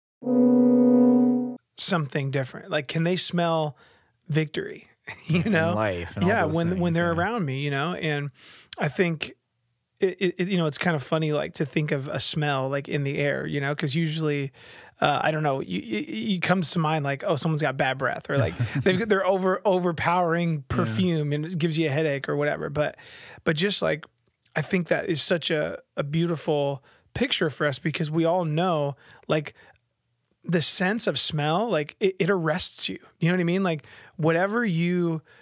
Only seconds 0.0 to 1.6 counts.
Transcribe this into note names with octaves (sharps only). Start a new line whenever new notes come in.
C#3 A#3 B3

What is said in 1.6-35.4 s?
something different? Like can they smell victory? You know? life and all yeah when when they're yeah. around me you know? And i think it, it, you know it's kind of funny like to think of a smell like in the air you know because usually uh, i don't know you, you, it comes to mind like oh someone's got bad breath or like they've, they're over overpowering perfume and it gives you a headache or whatever. But but just like i think that is such a, a beautiful picture for us because we all know like the sense of smell like it, it arrests you. You know what i mean? Like whatever you